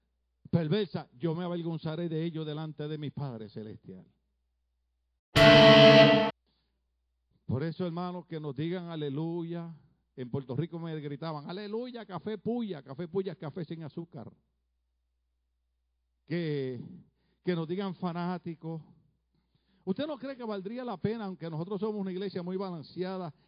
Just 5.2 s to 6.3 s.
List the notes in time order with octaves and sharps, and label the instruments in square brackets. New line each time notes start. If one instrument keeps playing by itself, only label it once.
[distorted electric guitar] C#2 [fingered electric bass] D3 [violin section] A3 A#3 [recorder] E5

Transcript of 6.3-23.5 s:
Por eso, hermanos, que nos digan aleluya. En Puerto Rico me gritaban, aleluya, café puya, café puya es café sin azúcar. Que, que nos digan fanáticos, ¿Usted no cree que valdría la pena, aunque nosotros somos una iglesia muy balanceada